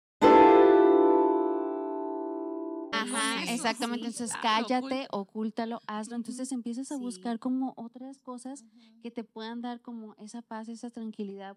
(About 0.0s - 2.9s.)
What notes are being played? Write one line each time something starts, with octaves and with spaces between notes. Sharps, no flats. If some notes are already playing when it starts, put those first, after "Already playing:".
D4 E4 F4 G4 A4 B4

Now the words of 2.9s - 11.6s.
Ajá, eso. exactamente. Sí, Entonces claro, cállate, oculta. ocúltalo, hazlo. Entonces empiezas a Sí. buscar como otras cosas que te puedan dar como esa paz, esa tranquilidad.